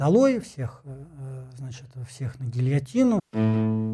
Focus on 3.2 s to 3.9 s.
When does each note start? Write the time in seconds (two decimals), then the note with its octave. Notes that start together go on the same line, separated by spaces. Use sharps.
3.34 A2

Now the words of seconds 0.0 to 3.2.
долой, всех, э, э, значит, всех на гильотину,